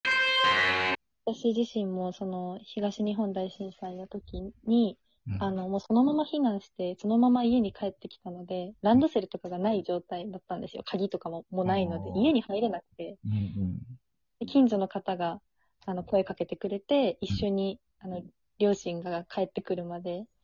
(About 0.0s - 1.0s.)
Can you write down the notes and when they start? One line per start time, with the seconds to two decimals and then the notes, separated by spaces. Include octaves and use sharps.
0.06 C5
0.44 F#2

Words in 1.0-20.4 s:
私自身もその東日本大震災の時に、うんあのもうそのまま避難して、そのまま家に帰ってきたので、ランドセルとかがない状態だったんですよ。鍵とかももうないので家に入れなくて、うんうん。で近所の方があの声かけてくれて、一緒にあの両親が帰ってくるまで、